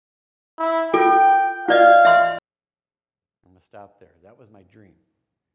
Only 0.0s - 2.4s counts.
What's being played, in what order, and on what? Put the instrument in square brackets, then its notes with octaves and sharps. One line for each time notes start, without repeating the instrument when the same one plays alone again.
[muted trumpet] E4
[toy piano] F4 A4 [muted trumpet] G5
[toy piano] F4 D5 D#5 [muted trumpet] F5
[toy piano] E5 C6